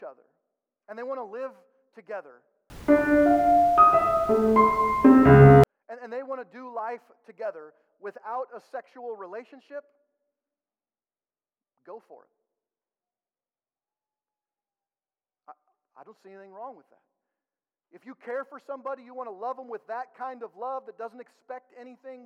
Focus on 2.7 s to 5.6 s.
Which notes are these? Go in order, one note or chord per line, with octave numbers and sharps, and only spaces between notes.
D4
F5
D#6
E5
A3
C6
C4
C#2